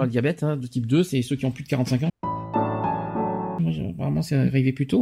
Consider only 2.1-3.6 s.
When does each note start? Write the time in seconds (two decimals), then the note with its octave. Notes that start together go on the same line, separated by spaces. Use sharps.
2.23 A1 B5
2.54 A2 F#3 A3 D4 A5
2.84 A1 G#5
3.15 A2 F#3 A3 D4